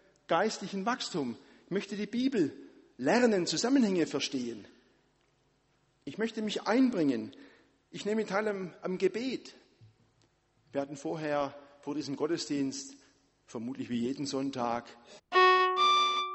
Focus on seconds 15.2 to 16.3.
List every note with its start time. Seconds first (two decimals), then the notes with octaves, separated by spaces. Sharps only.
15.33 F#4
15.78 D6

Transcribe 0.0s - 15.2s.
geistlichen Wachstum. Ich möchte die Bibel lernen, Zusammenhänge verstehen. Ich möchte mich einbringen. Ich nehme teil am, am Gebet. Wir hatten vorher vor diesem Gottesdienst, vermutlich wie jeden Sonntag,